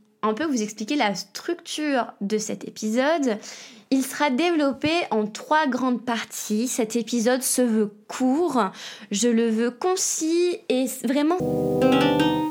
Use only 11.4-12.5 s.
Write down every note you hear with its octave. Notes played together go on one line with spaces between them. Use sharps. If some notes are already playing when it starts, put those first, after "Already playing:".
Already playing: E2 C3 D#3 G3 B3
C4
C#4
D4
D#4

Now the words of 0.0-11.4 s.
un vous expliquer la structure de cet épisode. Il sera développé en trois grandes parties. Cet épisode se veut court, je le veux concis et vraiment